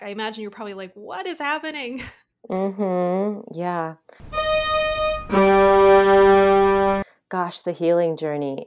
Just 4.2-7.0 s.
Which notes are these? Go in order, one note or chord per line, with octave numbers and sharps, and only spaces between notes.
D#5
G3